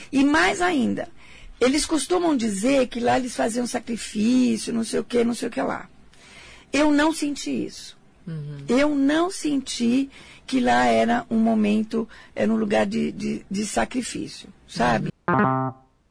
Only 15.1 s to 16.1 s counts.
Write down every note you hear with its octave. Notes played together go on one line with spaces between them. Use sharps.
F3
C3
G#3
C3